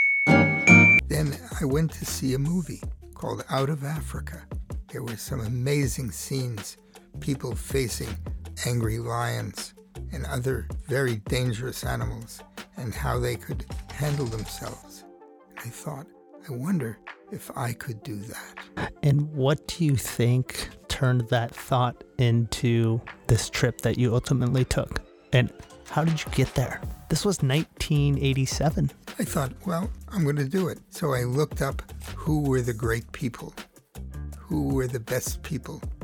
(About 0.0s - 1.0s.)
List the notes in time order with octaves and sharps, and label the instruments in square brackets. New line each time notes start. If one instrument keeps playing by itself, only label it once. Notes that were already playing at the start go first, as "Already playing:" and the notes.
Already playing: [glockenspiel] C#7
[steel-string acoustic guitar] G2 D#3 G3 A#3 C#4
[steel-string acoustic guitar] G#2 F3 A#3 D#4 [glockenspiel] D7